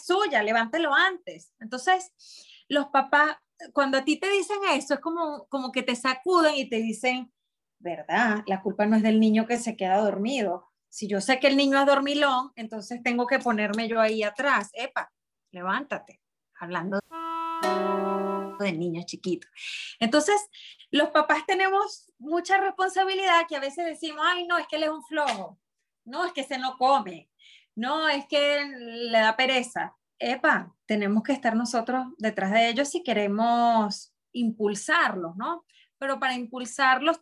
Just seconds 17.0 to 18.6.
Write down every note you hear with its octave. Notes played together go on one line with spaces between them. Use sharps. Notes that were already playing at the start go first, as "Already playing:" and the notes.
E4
G3 D#4 F#4